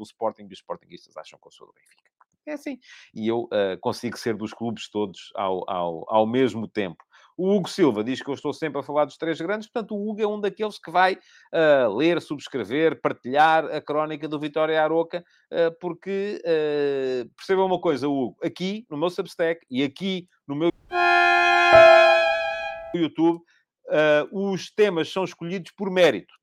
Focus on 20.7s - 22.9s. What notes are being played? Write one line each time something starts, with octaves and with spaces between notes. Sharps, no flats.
F4 G5 G#5
E5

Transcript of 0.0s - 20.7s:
Sporting e os sportinguistas acham que eu sou do Benfica. É assim. E eu uh, consigo ser dos clubes todos ao, ao, ao mesmo tempo. O Hugo Silva diz que eu estou sempre a falar dos três grandes, portanto, o Hugo é um daqueles que vai uh, ler, subscrever, partilhar a crónica do Vitória Aroca, uh, porque uh, percebam uma coisa, Hugo, aqui no meu Substack e aqui no meu